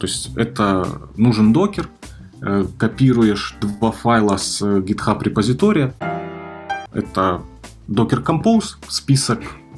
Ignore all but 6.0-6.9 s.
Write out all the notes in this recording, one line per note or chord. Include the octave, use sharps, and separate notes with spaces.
F2 E3 G3 F5
G5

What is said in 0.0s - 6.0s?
То есть это нужен Docker, э, копируешь два файла с GitHub репозитория.